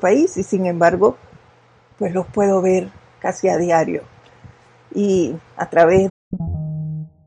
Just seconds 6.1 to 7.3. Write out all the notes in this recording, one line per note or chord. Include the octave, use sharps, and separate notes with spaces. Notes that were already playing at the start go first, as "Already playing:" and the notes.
F#3
E3
F2
D#3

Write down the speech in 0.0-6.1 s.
país y sin embargo, pues los puedo ver casi a diario y a través